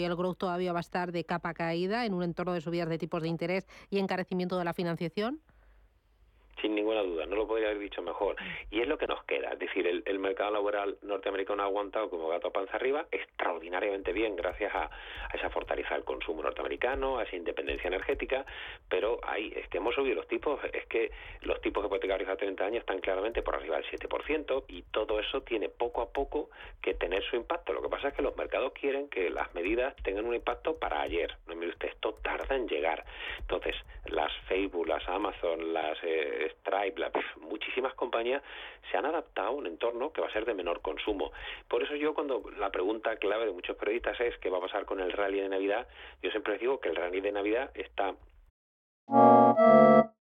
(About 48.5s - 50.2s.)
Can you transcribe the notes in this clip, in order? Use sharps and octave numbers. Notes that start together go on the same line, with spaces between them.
B2 A#3 C#4
D2 A#3 E5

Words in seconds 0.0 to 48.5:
el growth todavía va a estar de capa caída en un entorno de subidas de tipos de interés y encarecimiento de la financiación? Sin ninguna duda, no lo podría haber dicho mejor. Y es lo que nos queda, es decir, el, mercado laboral norteamericano ha aguantado como gato a panza arriba extraordinariamente bien gracias a, esa fortaleza del consumo norteamericano, a esa independencia energética, pero ahí es que hemos subido los tipos, es que los tipos hipotecarios a 30 años están claramente por arriba del 7% y todo eso tiene poco a poco que tener su impacto. Lo que pasa es que los mercados quieren que las medidas tengan un impacto para ayer. No mire usted, esto tarda en llegar. Entonces, las Facebook, las Amazon, las... Eh, Stripe, muchísimas compañías se han adaptado a un entorno que va a ser de menor consumo. Por eso yo cuando la pregunta clave de muchos periodistas es qué va a pasar con el rally de Navidad, yo siempre digo que el rally de Navidad está